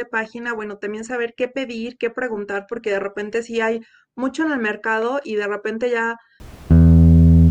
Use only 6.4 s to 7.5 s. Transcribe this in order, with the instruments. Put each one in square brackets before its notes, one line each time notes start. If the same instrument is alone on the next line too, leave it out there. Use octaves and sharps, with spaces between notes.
[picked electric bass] E2